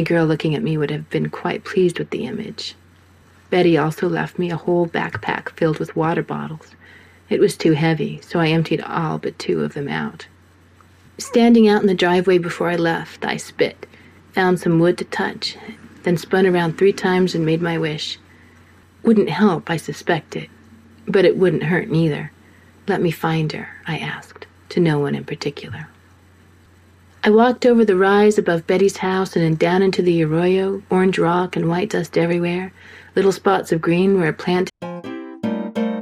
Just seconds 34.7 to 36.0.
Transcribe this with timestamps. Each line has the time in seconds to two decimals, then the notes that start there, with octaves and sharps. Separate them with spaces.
34.82 F3 G#5
35.04 C4 E4 G4
35.43 G3 A3 A#3 C#4 D#4 F4
35.75 G3 A3 D#4 A#4 C5 F5